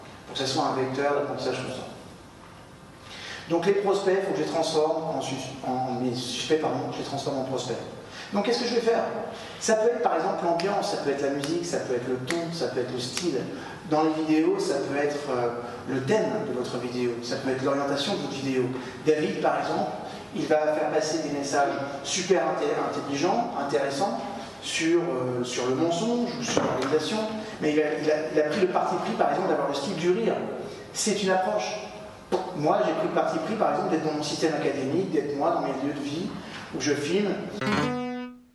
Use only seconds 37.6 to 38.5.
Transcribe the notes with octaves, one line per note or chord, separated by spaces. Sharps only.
C3
G#3
F#2
D3
B3